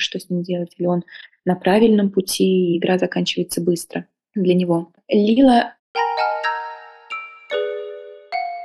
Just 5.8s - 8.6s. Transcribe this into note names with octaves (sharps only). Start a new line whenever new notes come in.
A#4 G5 G#5 A#5 B5 A#6
D#5 F#5 G#5 A5 F6
A#5 E6 G6 G#6 A#6 F7
E6 D7 F7
G#4 B4 D5 C#7
F5 F#5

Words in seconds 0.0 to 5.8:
что с ним делать, или он на правильном пути, и игра заканчивается быстро для него. Лила